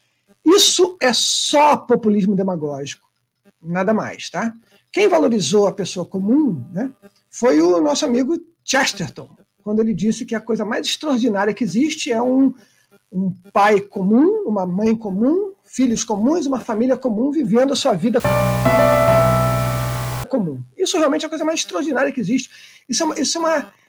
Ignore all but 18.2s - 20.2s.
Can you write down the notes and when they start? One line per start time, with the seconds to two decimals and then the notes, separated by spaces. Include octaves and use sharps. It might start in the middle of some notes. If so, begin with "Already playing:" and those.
18.24 B1 D5
18.65 B2 E5
18.79 D5
18.92 E5
19.08 B1 E5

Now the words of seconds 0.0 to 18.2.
Isso é só populismo demagógico nada mais, tá? Quem valorizou a pessoa comum né, foi o nosso amigo Chesterton, quando ele disse que a coisa mais extraordinária que existe é um, um pai comum, uma mãe comum, filhos comuns, uma família comum vivendo a sua vida